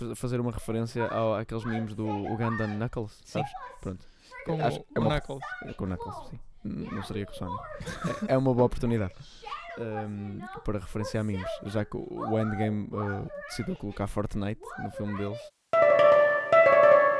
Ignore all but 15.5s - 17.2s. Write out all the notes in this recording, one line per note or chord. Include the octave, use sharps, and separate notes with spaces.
E5
D5
C#5
D5
D5
E5
C#5
D5
D5
C#5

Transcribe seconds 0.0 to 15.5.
fazer uma referência ao, àqueles memes do Ugandan Knuckles, Sim. sabes? Pronto. Com Acho- o, é o Knuckles. É Com o Knuckles, sim. Não seria com o Sonic. É, é uma boa oportunidade um, para referenciar memes, já que o Endgame uh, decidiu colocar Fortnite no filme deles